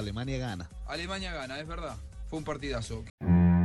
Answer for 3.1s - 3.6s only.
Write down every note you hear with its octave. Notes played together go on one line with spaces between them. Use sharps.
F2